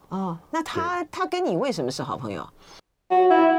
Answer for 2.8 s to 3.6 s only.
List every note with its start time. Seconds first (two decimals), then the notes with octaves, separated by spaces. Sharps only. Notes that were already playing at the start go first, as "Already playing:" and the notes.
3.11 F#4
3.30 E4